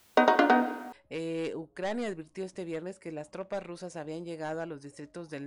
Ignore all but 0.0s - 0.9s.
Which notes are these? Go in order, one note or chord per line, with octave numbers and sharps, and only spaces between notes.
B3 D#4
D#4 F#4
D4 F4
B3 D#4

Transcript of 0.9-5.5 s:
Eh, Ucrania advirtió este viernes que las tropas rusas habían llegado a los distritos del